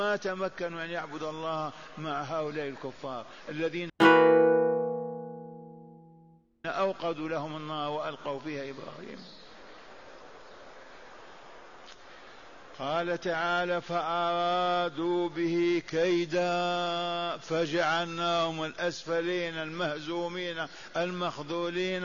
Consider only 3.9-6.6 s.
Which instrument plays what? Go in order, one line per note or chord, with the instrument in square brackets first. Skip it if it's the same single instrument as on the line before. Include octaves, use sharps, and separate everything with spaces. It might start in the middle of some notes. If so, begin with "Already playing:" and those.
[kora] E3 A#3 F#4 B4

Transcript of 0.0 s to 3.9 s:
ما تمكنوا أن يعبدوا الله مع هؤلاء الكفار الذين